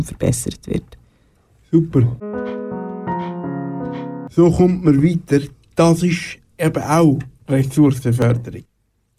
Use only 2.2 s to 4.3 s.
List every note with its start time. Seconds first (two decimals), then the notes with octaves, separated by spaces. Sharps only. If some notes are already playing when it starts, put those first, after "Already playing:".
Already playing: G#3
2.33 B3
2.71 F#3
3.07 F3 A#5
3.44 C#3
3.80 B3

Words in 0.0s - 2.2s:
verbessert wird. Super,